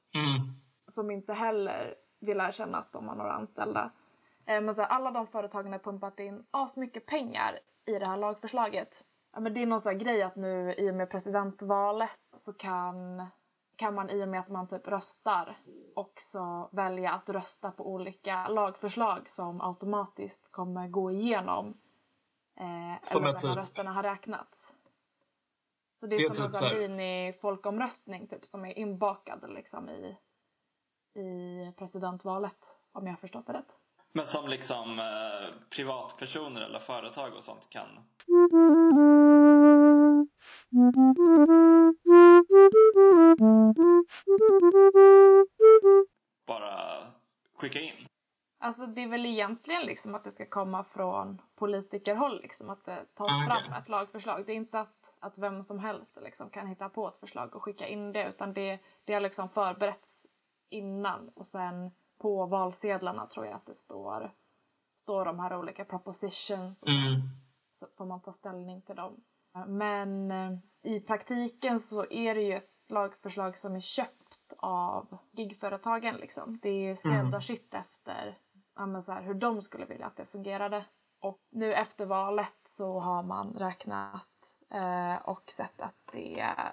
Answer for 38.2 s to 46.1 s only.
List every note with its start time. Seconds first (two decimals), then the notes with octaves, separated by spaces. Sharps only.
38.30 F4
38.52 E4
38.69 D4
38.74 E4
38.92 C4
38.96 D4
40.74 B3
40.95 C4
41.18 F4
41.27 E4
41.37 D4
41.47 E4
42.07 F4
42.51 G4
42.73 A4
42.95 G4
43.13 F4
43.17 E4
43.40 A3
43.78 E4
43.83 F4
44.28 G4
44.39 A4
44.50 G4
44.61 F4
44.73 G4
44.94 G4
45.61 A4
45.83 G4